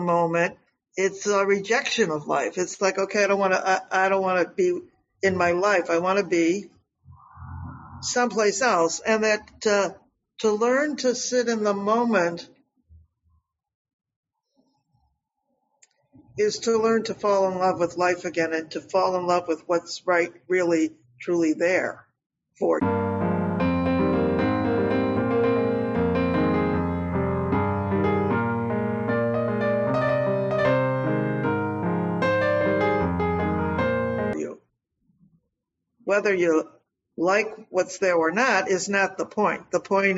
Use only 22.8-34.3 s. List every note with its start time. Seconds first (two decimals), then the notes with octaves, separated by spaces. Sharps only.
22.81 G2 A#3
23.21 F3 G#3
23.60 F2 C4
23.86 C4
23.99 D#3 G3
24.13 A#3
24.39 G#2 C4
24.65 A#3
24.78 G3
24.91 C4
25.16 A#2 C4
25.31 A#3
25.44 C4
25.56 G#3
25.95 F2 A#3
26.15 C4
26.34 D#3 G#3 C4
26.54 G#4
26.73 F2
27.13 C3 G3
27.52 G2 G#4
27.91 D#3 G3
28.04 G#4
28.30 A#2 A#4
28.70 G#3
29.08 A#2 D5
29.34 D#5
29.48 G#3
29.61 D5
29.87 C3
29.94 D#5
30.01 D5
30.09 D#5
30.26 G3
30.51 D#5
30.58 D5
30.65 C3 C5
31.04 D#3 G#3
31.43 G#2 A#4
31.83 F3 G#3
32.22 G#2 C5
32.41 D5
32.61 D#3 G3 C5
32.81 G#4
33.00 F2
33.20 G#4
33.39 D#3 G#3 G#4
33.59 A#4
33.78 A#2 C5
34.18 G#3